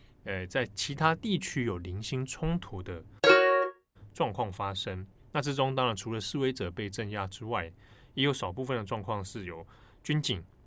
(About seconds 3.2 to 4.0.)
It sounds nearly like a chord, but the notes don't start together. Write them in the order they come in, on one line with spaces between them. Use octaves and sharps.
C#5 A#4 F#4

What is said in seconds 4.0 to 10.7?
状况发生，那之中当然除了示威者被镇压之外，也有少部分的状况是有军警，